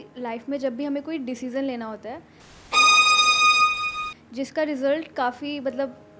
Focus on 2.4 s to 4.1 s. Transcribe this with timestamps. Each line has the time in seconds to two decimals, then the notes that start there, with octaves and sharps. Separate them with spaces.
2.72 D#6